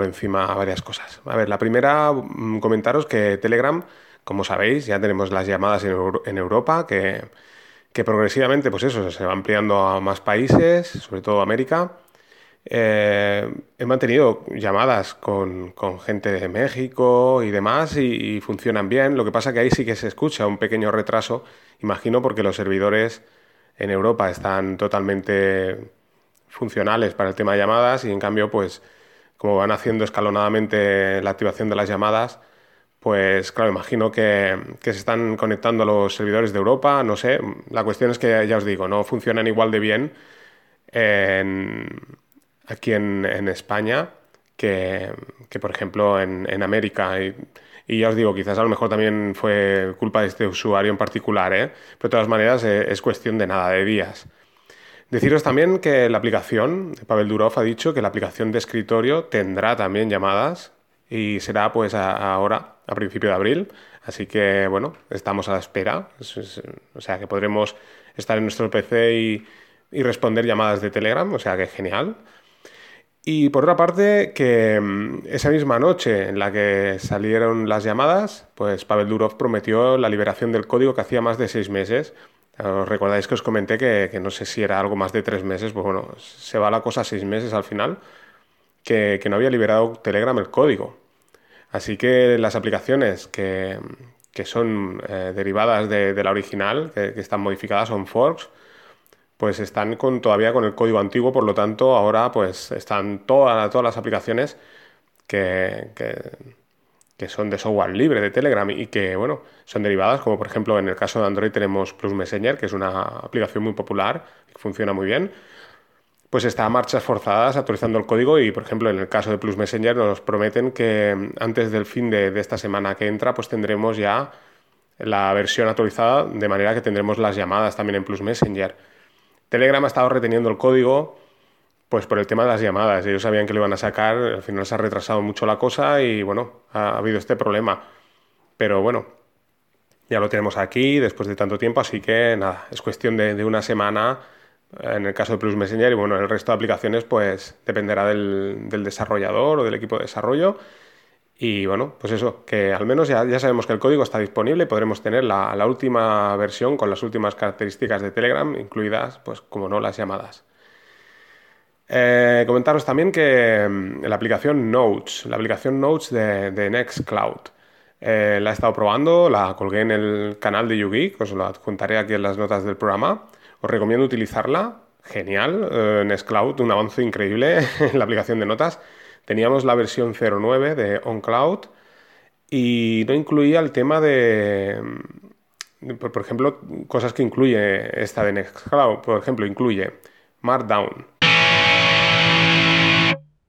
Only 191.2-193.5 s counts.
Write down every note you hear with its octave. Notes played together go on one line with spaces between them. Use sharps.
E3 C#4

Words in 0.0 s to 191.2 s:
encima varias cosas. A ver, la primera, mm, comentaros que Telegram como sabéis, ya tenemos las llamadas en, Europa que, progresivamente, pues eso, se va ampliando a más países, sobre todo América. Eh, he mantenido llamadas con, gente de México y demás y, funcionan bien. Lo que pasa que ahí sí que se escucha un pequeño retraso, imagino porque los servidores en Europa están totalmente funcionales para el tema de llamadas y en cambio, pues como van haciendo escalonadamente la activación de las llamadas, pues claro, imagino que, se están conectando a los servidores de Europa, no sé. La cuestión es que ya os digo, no funcionan igual de bien aquí en, España que, por ejemplo en, América. Y, ya os digo, quizás a lo mejor también fue culpa de este usuario en particular, ¿eh? pero de todas maneras eh, es cuestión de nada, de días. Deciros también que la aplicación, Pavel Durov ha dicho que la aplicación de escritorio tendrá también llamadas y será pues ahora, a principio de abril. Así que bueno, estamos a la espera. o sea que podremos estar en nuestro PC y, responder llamadas de Telegram, o sea que genial. Y por otra parte, que mm, esa misma noche en la que salieron las llamadas, pues Pavel Durov prometió la liberación del código que hacía más de seis meses. ¿Os recordáis que os comenté que, no sé si era algo más de tres meses? Pues bueno, se va la cosa seis meses al final que, no había liberado Telegram el código. Así que las aplicaciones que, son eh, derivadas de, la original, que, están modificadas, son forks, pues están con, todavía con el código antiguo, por lo tanto ahora pues están todas, todas las aplicaciones que, que, son de software libre de Telegram y que bueno, son derivadas, como por ejemplo en el caso de Android tenemos Plus Messenger, que es una aplicación muy popular que funciona muy bien pues está a marchas forzadas actualizando el código y, por ejemplo, en el caso de Plus Messenger nos prometen que antes del fin de, esta semana que entra, pues tendremos ya la versión actualizada, de manera que tendremos las llamadas también en Plus Messenger. Telegram ha estado reteniendo el código pues por el tema de las llamadas. Ellos sabían que lo iban a sacar, al final se ha retrasado mucho la cosa y bueno, ha, habido este problema. Pero bueno, ya lo tenemos aquí después de tanto tiempo, así que nada, es cuestión de una semana en el caso de Plus Messenger y bueno, el resto de aplicaciones pues dependerá del, desarrollador o del equipo de desarrollo. Y bueno, pues eso, que al menos ya, ya sabemos que el código está disponible podremos tener la, última versión con las últimas características de Telegram, incluidas, pues como no, las llamadas. Eh, comentaros también que mm, la aplicación Notes, la aplicación Notes de, Nextcloud, eh, la he estado probando, la colgué en el canal de YouGeek, os lo adjuntaré aquí en las notas del programa. Os recomiendo utilizarla. Genial. Eh, Nextcloud, un avance increíble en la aplicación de notas. Teníamos la versión 09 de OnCloud y no incluía el tema de, por ejemplo, cosas que incluye esta de Nextcloud. Por ejemplo, incluye Markdown,